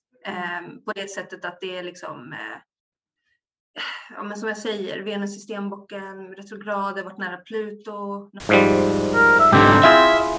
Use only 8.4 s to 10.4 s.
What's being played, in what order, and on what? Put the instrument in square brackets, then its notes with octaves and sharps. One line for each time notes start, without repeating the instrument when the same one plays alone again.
[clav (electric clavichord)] G#2 F3 G3
[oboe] A#4
E5
[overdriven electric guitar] G#2 D3 [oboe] C4 [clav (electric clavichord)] G4
[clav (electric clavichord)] E4 F4 G#4 [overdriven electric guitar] E5